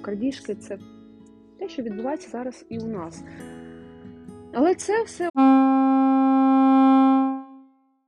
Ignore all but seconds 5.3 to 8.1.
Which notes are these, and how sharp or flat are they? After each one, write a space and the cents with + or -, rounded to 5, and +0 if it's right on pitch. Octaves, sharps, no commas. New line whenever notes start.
C4 +35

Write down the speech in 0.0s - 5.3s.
крадіжки це те, що відбувається зараз і у нас. Але це все